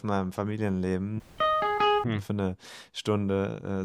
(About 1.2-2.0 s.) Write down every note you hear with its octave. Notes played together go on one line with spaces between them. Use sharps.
D#5
G#4
G#4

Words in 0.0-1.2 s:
meinem Familienleben